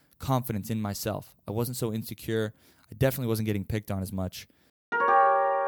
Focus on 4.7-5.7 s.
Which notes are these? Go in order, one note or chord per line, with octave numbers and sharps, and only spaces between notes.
A#4
C#5
G4